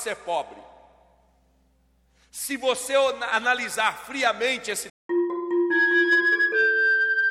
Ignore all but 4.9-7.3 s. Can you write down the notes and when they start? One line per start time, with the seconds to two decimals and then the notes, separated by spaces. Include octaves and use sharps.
5.09 F4
5.30 F#4
5.51 F4
5.70 E4 G#6
5.91 F4
6.12 F#4
6.32 G#4
6.52 A4 G6